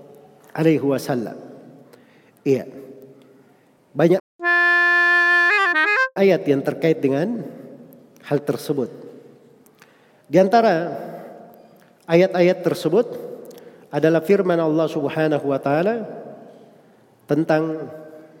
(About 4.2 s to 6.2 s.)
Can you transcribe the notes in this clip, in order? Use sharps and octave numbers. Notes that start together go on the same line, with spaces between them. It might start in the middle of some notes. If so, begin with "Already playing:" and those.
F4
G#4
G4
F4
D#4
G#4
C5